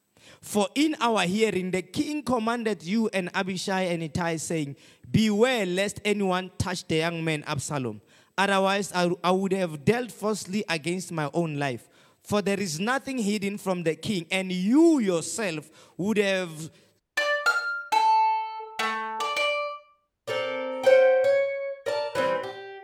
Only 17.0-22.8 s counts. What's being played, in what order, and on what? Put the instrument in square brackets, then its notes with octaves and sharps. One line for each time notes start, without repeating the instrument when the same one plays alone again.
[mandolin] D5
F6
A4
A3
D5
D5
[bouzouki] C4 A4 A#4 D5
C#4 C5 F#5 G5
C#5
A#4 D5 A5
E3 G3 C4
G4